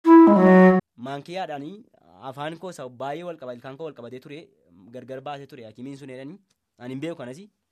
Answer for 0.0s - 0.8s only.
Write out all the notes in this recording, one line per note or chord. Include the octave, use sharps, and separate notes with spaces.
E4
G#3
F#3